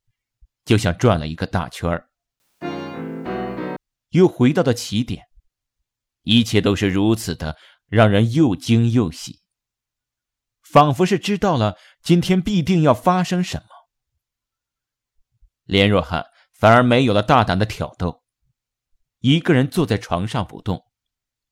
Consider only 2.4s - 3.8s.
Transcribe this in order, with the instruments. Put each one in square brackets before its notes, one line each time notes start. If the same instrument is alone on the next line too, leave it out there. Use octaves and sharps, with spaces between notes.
[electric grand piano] F#2 D#3 G#3 C#4 [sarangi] F4
[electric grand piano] C3 E3 A3 C4
[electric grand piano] B1 B2 G3 B3 E4 [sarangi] F#4
[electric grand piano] D3 F#3 B3 D#4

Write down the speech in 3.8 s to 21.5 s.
又回到了起点。一切都是如此的，让人又惊又喜，仿佛是知道了今天必定要发生什么。连若汉反而没有了大胆的挑逗，一个人坐在床上不动，